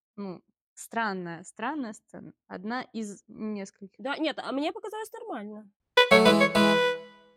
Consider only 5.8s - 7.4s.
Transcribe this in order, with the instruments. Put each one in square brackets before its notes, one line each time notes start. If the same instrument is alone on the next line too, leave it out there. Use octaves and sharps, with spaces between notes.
[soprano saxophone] B4
[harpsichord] F#3 A3 [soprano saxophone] C#5
[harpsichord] E3 G#3 [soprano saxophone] B4
[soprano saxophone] C#5
[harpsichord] E3 G#3 [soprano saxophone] B4